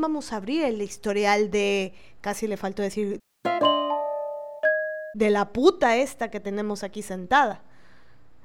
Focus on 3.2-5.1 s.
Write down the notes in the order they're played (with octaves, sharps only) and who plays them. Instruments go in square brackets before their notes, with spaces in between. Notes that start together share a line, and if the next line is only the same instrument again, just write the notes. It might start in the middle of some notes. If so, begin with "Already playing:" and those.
[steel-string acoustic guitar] F4 E5 F5
[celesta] D4 C6 F#7 [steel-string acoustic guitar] D5 D#5
[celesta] A5
D#5 G#6